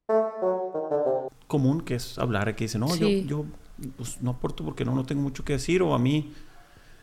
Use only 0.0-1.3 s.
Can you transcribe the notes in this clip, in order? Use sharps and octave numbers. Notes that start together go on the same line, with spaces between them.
A3
F#3
D#3
D3
C3